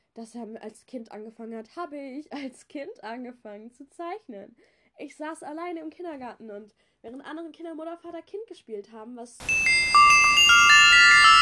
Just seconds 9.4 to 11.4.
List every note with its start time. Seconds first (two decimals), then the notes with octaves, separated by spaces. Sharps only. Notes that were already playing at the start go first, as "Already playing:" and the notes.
9.49 E7
9.66 C7
9.95 D6
10.10 E7
10.24 D6
10.37 F7
10.49 F6
10.70 A6
10.92 B6
11.11 C7
11.24 E6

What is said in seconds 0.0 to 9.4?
dass er als Kind angefangen hat, habe ich als Kind angefangen zu zeichnen. Ich saß alleine im Kindergarten und während andere Kinder Mutter, Vater, Kind gespielt haben, was